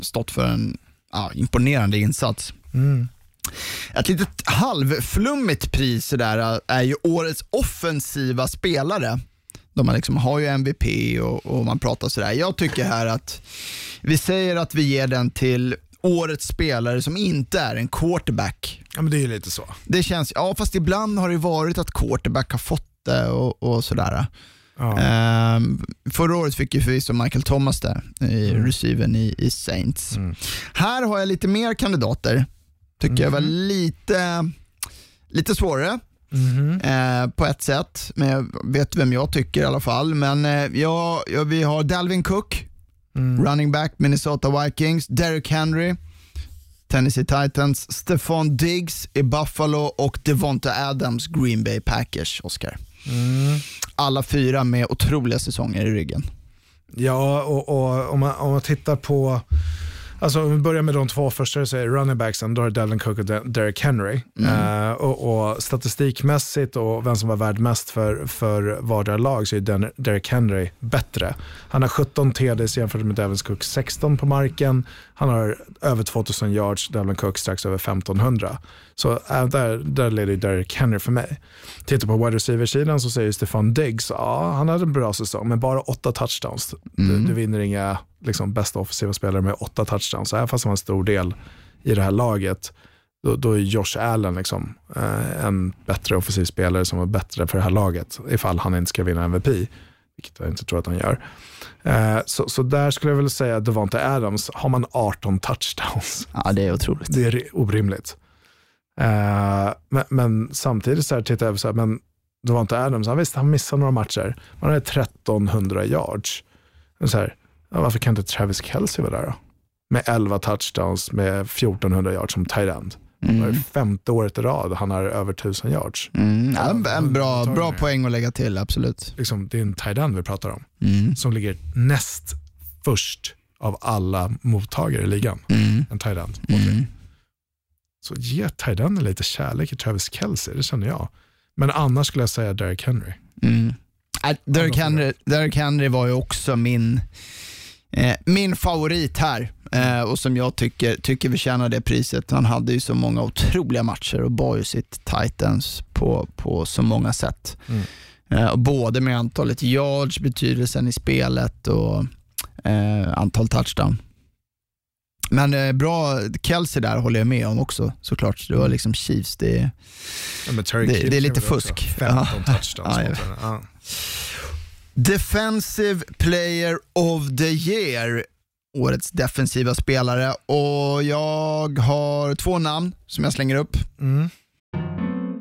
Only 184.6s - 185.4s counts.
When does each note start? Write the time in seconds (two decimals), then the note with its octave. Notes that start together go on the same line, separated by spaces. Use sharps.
184.74 F#2 D#3 F3
184.98 F#3 A3 B3 C4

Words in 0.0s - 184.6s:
stått för en ja, imponerande insats. Ett litet halvflummigt pris där är ju årets offensiva spelare. De man liksom har ju MVP och, och man pratar sådär. Jag tycker här att vi säger att vi ger den till årets spelare som inte är en quarterback. Ja, men det är ju lite så. Det känns, ja fast ibland har det varit att quarterback har fått det och, och sådär. Ja. Ehm, förra året fick ju förvisso Michael Thomas det i receiven i, i Saints. Här har jag lite mer kandidater. Tycker jag var lite, lite svårare. Eh, på ett sätt, men jag vet vem jag tycker i alla fall. Men eh, ja, ja, vi har Dalvin Cook, running back, Minnesota Vikings, Derrick Henry, Tennessee Titans, Stefan Diggs i Buffalo och Devonta Adams, Green Bay Packers, Oscar. Alla fyra med otroliga säsonger i ryggen. Ja, och, och om, man, om man tittar på, alltså om vi börjar med de två första, så är running backsen, då är det Delvin Cook och De- Derrick Henry. Eh, och, och statistikmässigt och vem som var värd mest för, för vardera lag så är Derrick Henry bättre. Han har 17 TDs jämfört med Devin Cook 16 på marken. Han har över 2000 yards, Devin Cook strax över 1500. Så äh, där, där leder Derrick Henry för mig. Tittar på wide receiver-sidan så säger Stefan Diggs, ja han hade en bra säsong men bara åtta touchdowns. Du, du vinner inga liksom, bästa offensiva spelare med åtta touchdowns. Så även fast han var en stor del i det här laget då, då är Josh Allen liksom, eh, en bättre offensiv spelare som är bättre för det här laget ifall han inte ska vinna MVP, vilket jag inte tror att han gör. Eh, så, så där skulle jag väl säga att Devonta Adams, har man 18 touchdowns, Ja, det är otroligt. det är orimligt. Eh, men, men samtidigt så här tittar jag så här, men Devonta Adams, han, visst, han missar några matcher, han har 1300 yards. Så här, ja, varför kan inte Travis Kelce vara där då? Med 11 touchdowns med 1400 yards som tight end. Det är femte året i rad han har över 1000 yards. Mm, ja, en, en bra, bra poäng att lägga till, absolut. Liksom, det är en tight end vi pratar om, Mm. som ligger näst först av alla mottagare i ligan. Mm. En tight end. Mm. Så ge tight enden lite kärlek i Travis Kelce, det känner jag. Men annars skulle jag säga Derrick Henry. Mm. Äh, Derrick, Henry, Derrick Henry var ju också min, min favorit här eh, och som jag tycker, tycker förtjänar det priset. Han hade ju så många otroliga matcher och bar ju sitt Titans på, på så många sätt. Mm. Eh, både med antalet yards, betydelsen i spelet och eh, antal touchdown. Men eh, bra, Kelsey där håller jag med om också såklart. Det var liksom Chiefs. Det, Ja, Det- det är lite fusk. 15 Ja. touchdowns. Ja, jag mot henne. ja. Defensive Player of the Year, årets defensiva spelare. Och jag har två namn som jag slänger upp. Mm.